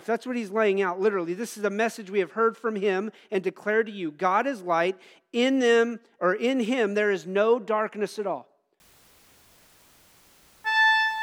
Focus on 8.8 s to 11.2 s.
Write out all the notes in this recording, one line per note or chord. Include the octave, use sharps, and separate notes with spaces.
A5